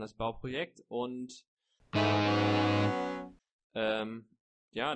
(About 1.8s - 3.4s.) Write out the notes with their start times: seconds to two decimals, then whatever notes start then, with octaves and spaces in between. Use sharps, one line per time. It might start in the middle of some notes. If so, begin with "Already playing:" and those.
1.95 G#2 E3 A3 D#4
2.25 F#3 B3 C#4